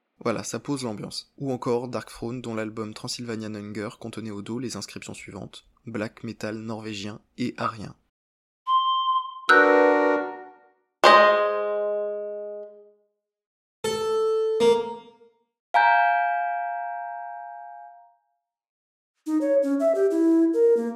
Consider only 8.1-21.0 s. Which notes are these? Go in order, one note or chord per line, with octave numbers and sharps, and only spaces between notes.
C6
D4 F#4 A#4 B4 E6 F#6 G6
G#3 C5 D#5
A4
A#3
F5 G#5 A#5 G6
D#4
C#5
C#4
E5
G4
E4
A#4
A#3